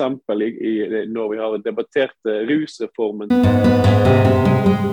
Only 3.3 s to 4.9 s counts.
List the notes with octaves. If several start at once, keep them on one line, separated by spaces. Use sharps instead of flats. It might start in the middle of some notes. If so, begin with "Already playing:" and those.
Already playing: B3
G#2
B3
G#2
C3
C3
G#3
G#3